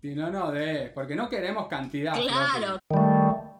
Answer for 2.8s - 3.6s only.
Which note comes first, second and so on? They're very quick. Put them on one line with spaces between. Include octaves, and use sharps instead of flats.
D#3 G3 A3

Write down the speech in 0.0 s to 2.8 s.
Si no, no de. Porque no queremos cantidad. Claro, Floppy.